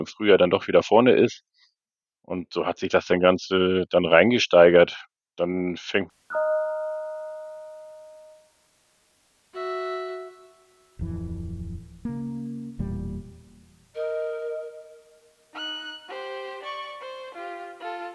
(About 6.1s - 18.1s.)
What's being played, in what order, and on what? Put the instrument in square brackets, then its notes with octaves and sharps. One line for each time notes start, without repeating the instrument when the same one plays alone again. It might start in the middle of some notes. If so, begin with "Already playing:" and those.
[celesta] D#5 A#5 D#6 F6 F#6
[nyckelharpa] F#4 E5
[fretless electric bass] D1 F2 E3
C#3 A#3
E1 E2 A#2 G3
[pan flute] A#4 [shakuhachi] D#5
[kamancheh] D#4 F#6
G4 C5
D5 C#6
C5
F4 G4
F4 A4